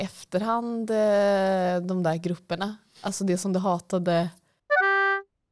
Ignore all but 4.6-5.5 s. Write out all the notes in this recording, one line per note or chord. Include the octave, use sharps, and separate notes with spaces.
D5
F#5
G4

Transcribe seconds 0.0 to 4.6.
efterhand eh, de där grupperna? Alltså det som du hatade